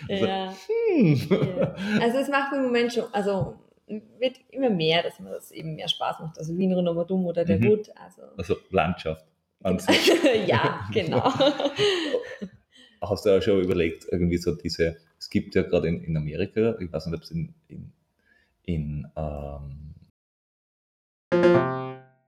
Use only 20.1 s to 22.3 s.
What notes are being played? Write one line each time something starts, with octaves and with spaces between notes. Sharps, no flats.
F3
F3
C3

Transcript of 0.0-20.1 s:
Also, ja. hm. Ja. Also es macht im Moment schon, also wird immer mehr, dass mir das eben mehr Spaß macht. Also Wien Renovatum oder der Mhm. Wood. Also Also Landschaft an sich. ja, genau. Hast du ja schon überlegt, irgendwie so diese, es gibt ja gerade in, in Amerika, ich weiß nicht, ob es in, in, in ähm,